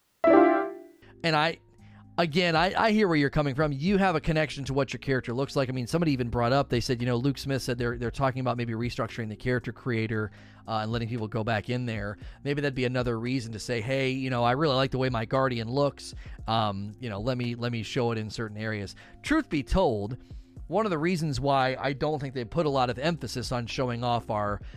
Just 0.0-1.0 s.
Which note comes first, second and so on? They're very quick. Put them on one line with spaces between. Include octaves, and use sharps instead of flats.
E5 E4 D4 G4 F4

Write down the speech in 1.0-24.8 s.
and I again, I, I hear where you're coming from. You have a connection to what your character looks like. I mean, somebody even brought up, they said, you know, Luke Smith said they're, they're talking about maybe restructuring the character creator uh, and letting people go back in there. Maybe that'd be another reason to say, hey, you know, I really like the way my Guardian looks. Um, you know, let me let me show it in certain areas. Truth be told, one of the reasons why I don't think they put a lot of emphasis on showing off our